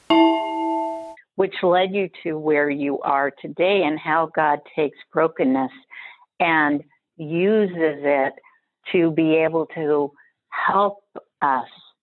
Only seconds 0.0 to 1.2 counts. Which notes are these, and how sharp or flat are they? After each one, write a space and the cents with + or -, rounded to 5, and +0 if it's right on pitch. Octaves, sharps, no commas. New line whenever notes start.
E4 -20 E5 +0 A5 +5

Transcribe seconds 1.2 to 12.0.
which led you to where you are today and how God takes brokenness and uses it to be able to help us